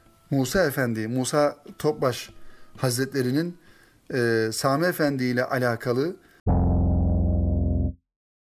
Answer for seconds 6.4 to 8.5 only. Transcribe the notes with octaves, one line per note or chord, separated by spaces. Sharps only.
F1 C2 F2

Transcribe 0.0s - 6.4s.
Musa Efendi, Musa Topbaş Hazretleri'nin e, Sami Efendi ile alakalı